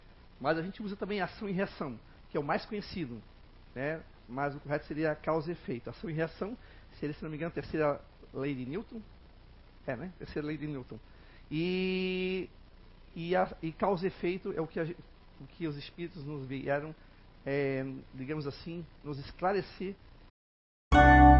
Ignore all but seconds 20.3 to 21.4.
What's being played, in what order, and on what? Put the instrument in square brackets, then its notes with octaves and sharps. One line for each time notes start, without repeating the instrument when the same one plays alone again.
[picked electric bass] C2 [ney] D4 [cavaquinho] F#5 C#6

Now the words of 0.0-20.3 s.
Mas a gente usa também ação e reação, que é o mais conhecido. Né? Mas o correto seria causa e efeito. Ação e reação seria, se não me engano, a terceira lei de Newton. É, né? Terceira lei de Newton. E, e, a, e causa e efeito é o que, a, o que os espíritos nos vieram, é, digamos assim, nos esclarecer